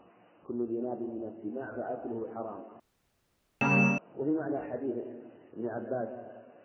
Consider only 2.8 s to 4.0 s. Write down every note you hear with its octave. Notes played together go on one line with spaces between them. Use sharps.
C#3 G3 A#3 E7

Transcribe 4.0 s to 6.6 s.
وفي معنى حديث ابن عباس